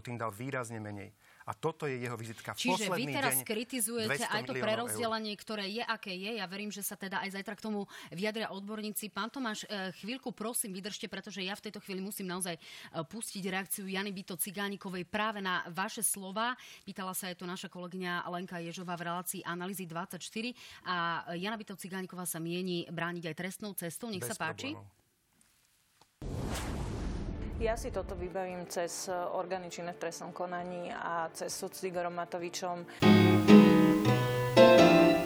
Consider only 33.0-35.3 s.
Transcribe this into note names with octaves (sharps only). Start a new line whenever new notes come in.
G#2 F3 D#4 F#4 G#4
D3 F#3 G#3 B3 D#4
B2 B3
A#3 F4 C5 E5 A5
E2 F3 D4 F4 G4 E5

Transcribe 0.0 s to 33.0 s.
tým dal výrazne menej. A toto je jeho vizitka. V Čiže vy teraz deň kritizujete aj to prerozdelenie, ktoré je, aké je. Ja verím, že sa teda aj zajtra k tomu vyjadria odborníci. Pán Tomáš, e, chvíľku prosím, vydržte, pretože ja v tejto chvíli musím naozaj e, pustiť reakciu Jany Byto Cigánikovej práve na vaše slova. Pýtala sa aj to naša kolegyňa Lenka Ježová v relácii Analýzy 24 a Jana Byto Cigániková sa mieni brániť aj trestnou cestou. Nech Bez sa páči. Problémov. Ja si toto vybavím cez e, orgány činné v trestnom konaní a cez súd s Igorom Matovičom.